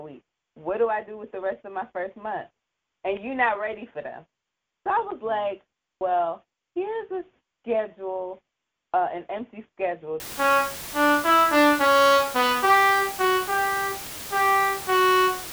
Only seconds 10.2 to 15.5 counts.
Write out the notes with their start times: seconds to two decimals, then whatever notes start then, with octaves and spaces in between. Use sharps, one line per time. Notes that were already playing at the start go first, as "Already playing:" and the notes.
10.39 C#4
10.95 D4
11.24 E4
11.51 D4
11.80 C#4
12.35 B3
12.63 G4
13.19 F#4
13.48 G4
14.32 G4
14.88 F#4